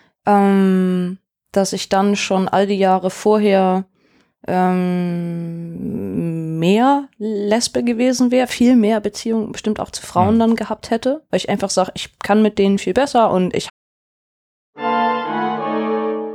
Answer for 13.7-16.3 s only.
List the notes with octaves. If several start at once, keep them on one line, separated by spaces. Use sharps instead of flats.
D3 A#3 B4 F5 A5 C6
D#3 A3 F4 F#5 G#5 B5
A3 D#4 C#5 D5 G#5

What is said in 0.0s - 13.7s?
ähm, dass ich dann schon all die Jahre vorher ähm, mehr Lesbe gewesen wäre, viel mehr Beziehungen bestimmt auch zu Frauen Mhm. dann gehabt hätte, weil ich einfach sage, ich kann mit denen viel besser und ich